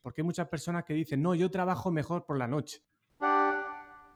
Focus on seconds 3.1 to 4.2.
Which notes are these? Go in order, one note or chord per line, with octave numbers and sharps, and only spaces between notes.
D4 G4 D5 F#5